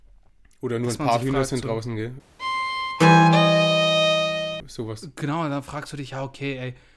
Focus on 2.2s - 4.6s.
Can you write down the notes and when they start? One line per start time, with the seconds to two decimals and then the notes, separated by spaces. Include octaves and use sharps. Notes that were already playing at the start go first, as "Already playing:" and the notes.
2.40 C6
3.00 E3 G3 C5 G#5
3.33 D#5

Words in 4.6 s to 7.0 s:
Sowas. Genau, dann fragst du dich, ja, okay, ey,